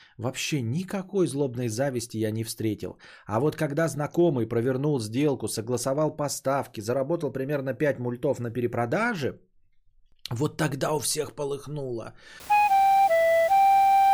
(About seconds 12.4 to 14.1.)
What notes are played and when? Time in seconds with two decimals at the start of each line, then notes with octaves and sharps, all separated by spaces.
12.50 G#5
12.69 G5
13.09 E5
13.49 G5